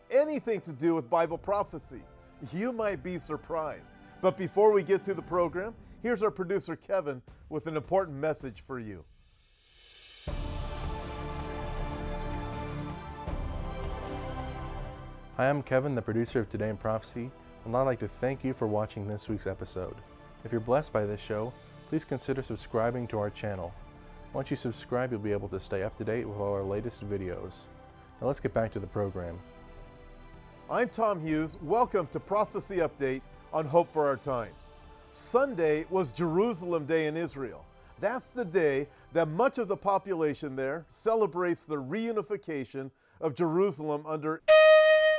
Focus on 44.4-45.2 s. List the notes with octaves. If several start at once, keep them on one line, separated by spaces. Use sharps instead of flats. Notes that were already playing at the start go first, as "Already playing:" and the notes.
D#5